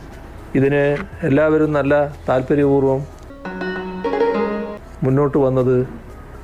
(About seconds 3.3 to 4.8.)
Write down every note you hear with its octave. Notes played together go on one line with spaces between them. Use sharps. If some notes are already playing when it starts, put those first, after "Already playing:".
Already playing: C#4
F#3
F#4
F#3
C#4 A#4
G#4
A#4
G#3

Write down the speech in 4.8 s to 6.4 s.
മുന്നോട്ട് വന്നത്